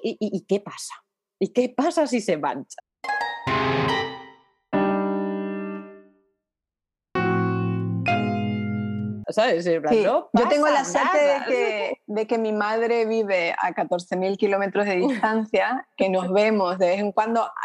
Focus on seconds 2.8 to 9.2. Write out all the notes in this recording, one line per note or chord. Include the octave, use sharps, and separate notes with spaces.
G#5 C6
A#5
C3 G#3 C4
G4 A4 A#5 B5
G3 D4 D#4
A2 F3 C4 F#4
G#2 B2 G#3 F5 D#7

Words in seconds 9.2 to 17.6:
¿Sabes? yo tengo la suerte de que, mi madre vive a 14.000 kilómetros de distancia, que nos vemos de vez en cuando.